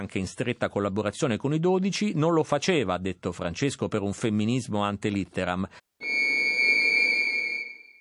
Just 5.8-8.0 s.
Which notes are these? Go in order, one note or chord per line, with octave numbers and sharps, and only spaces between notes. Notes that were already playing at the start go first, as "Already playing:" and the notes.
C#7 D7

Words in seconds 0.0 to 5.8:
anche in stretta collaborazione con i dodici, non lo faceva, ha detto Francesco, per un femminismo ante litteram,